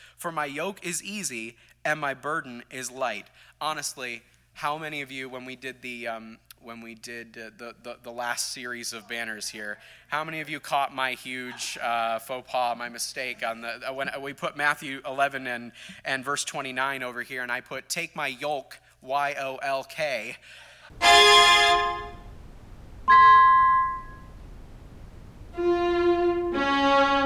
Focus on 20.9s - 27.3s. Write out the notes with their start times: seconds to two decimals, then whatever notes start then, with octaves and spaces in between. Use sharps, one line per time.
21.03 F4 G#4 C6 G#6 A6
23.08 C6 G#6 B6
25.57 F4
26.55 C#4